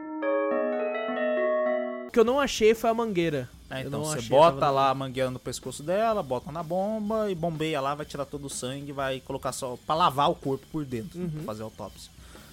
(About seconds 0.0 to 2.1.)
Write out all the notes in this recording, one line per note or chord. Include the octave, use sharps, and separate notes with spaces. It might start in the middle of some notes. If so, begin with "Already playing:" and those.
Already playing: D#4
G#4 C#5
B3 D#5
F#5
A4
E5
B3
D#5
F#4 D#5
B3 E5